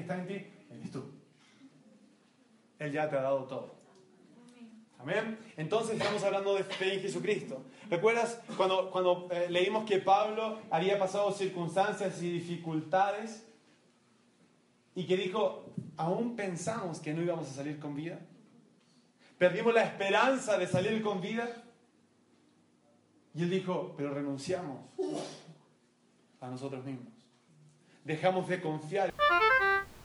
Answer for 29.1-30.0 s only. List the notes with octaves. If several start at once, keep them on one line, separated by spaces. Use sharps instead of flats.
D5
F4
A4
C5
G4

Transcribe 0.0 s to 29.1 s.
está en ti, eres tú. Él ya te ha dado todo. Amén. Entonces estamos hablando de fe en Jesucristo. ¿Recuerdas cuando, cuando eh, leímos que Pablo había pasado circunstancias y dificultades y que dijo, aún pensamos que no íbamos a salir con vida? Perdimos la esperanza de salir con vida. Y él dijo, pero renunciamos a nosotros mismos. Dejamos de confiar